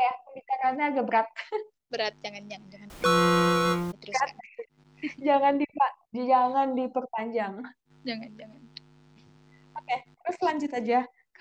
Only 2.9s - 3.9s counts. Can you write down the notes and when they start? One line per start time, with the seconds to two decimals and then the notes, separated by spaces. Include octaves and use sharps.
3.04 F3 B4 C#6 E6